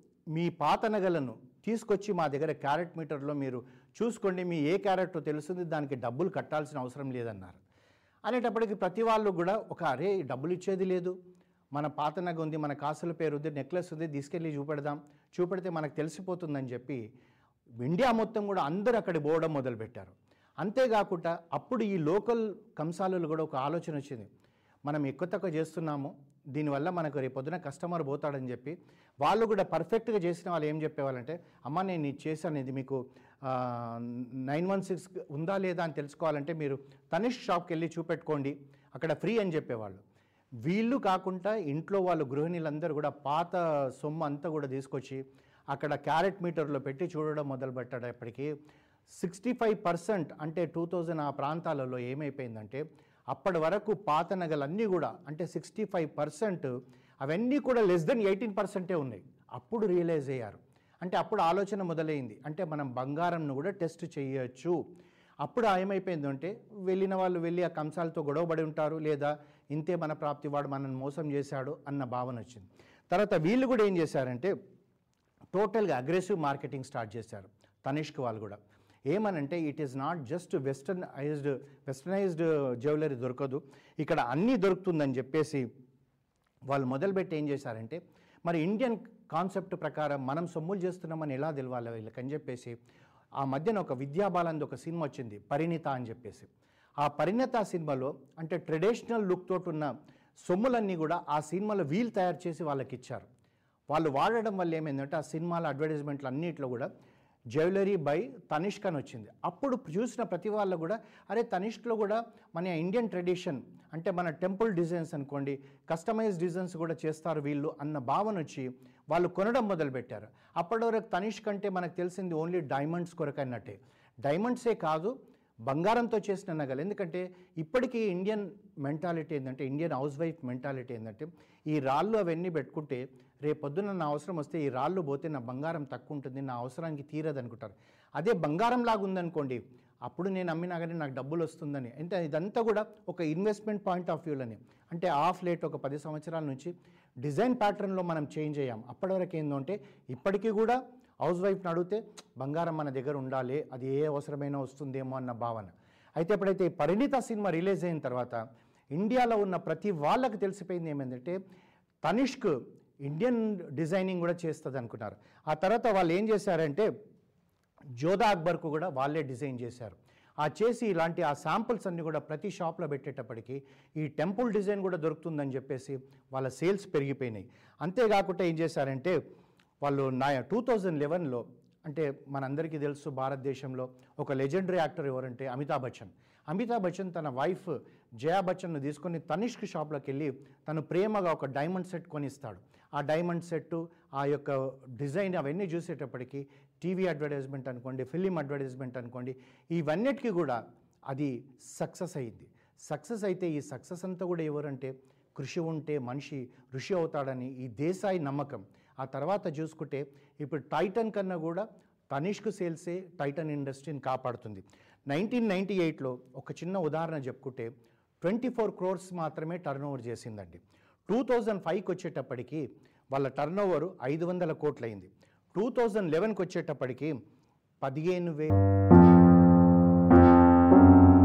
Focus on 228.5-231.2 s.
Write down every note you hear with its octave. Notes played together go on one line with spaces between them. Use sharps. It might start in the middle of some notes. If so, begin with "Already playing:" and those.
Already playing: G2
F2 F3
F2 F3
F#2 F#3